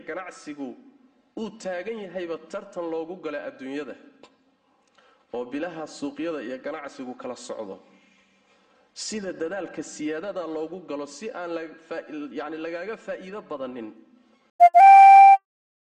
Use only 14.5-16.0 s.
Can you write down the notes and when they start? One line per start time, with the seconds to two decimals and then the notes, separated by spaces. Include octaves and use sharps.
14.60 F5
14.74 F5
14.80 G5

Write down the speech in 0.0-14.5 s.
ganacsigu uu taagan yahayba tartan loogu gala adduunyada oo bilaha suuqyada iyo ganacsigu kala socdo. Sida dadaalka siyaadada loogu galo si aan yani lagaaga faa'iido badanin